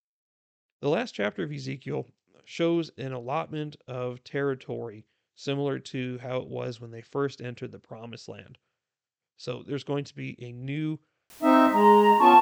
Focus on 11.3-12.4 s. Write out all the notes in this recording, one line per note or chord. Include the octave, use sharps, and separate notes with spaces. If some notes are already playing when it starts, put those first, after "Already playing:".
C4 D#4 E5
G#3 A#5
B3 C#4 F4 A5 C#6